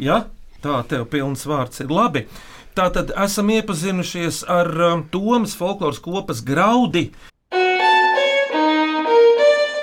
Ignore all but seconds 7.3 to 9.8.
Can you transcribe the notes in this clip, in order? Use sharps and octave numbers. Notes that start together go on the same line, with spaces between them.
F#4
A5
C#5
D#4
A#4
D5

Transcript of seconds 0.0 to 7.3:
Ja? Tā tev pilns vārds ir labi. Tātad esam iepazinušies ar um, Tomas folkloras kopas graudi,